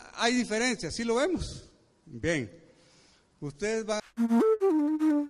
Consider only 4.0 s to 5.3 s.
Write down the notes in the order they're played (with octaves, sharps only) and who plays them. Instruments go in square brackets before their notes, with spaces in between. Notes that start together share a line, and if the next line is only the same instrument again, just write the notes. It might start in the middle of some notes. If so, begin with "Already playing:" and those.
[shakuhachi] A#3
A#3
A4
G4
D#4
D4
D#4
D#4
D4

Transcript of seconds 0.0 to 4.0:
hay diferencias, ¿sí lo vemos? Bien. Ustedes van